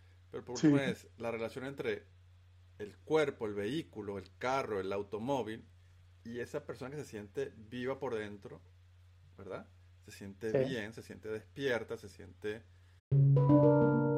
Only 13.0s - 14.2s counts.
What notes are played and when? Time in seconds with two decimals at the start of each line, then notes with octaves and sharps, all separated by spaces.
13.12 C#3
13.37 B4
13.49 D4
13.63 A#4
13.81 A#3